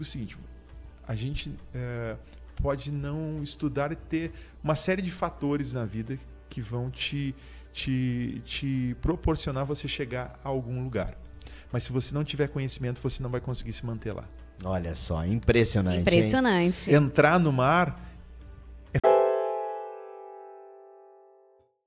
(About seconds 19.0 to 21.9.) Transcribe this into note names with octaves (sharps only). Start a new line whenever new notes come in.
G4 A4 B4 C5 E5 G#5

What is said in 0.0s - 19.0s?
o seguinte: a gente é, pode não estudar e ter uma série de fatores na vida que vão te, te, te proporcionar você chegar a algum lugar. Mas se você não tiver conhecimento, você não vai conseguir se manter lá. Olha só, impressionante. Impressionante. Hein? Entrar no mar é